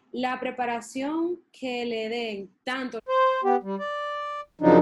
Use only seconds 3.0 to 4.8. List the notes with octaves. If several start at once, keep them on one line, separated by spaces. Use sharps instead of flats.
C5
B3 G4
G3
D5
F#2 C#3 F3 F#3 D4 D#4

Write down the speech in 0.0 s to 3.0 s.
la preparación que le den tanto